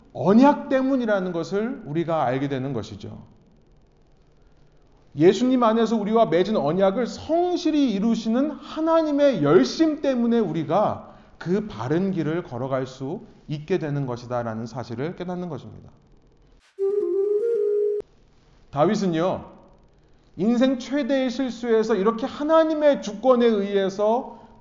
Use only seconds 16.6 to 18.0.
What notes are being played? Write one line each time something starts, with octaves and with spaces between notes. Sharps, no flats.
G4
G#4
F4
G4
G#4
A#4
G#4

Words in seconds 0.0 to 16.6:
언약 때문이라는 것을 우리가 알게 되는 것이죠. 예수님 안에서 우리와 맺은 언약을 성실히 이루시는 하나님의 열심 때문에 우리가 그 바른 길을 걸어갈 수 있게 되는 것이다라는 사실을 깨닫는 것입니다.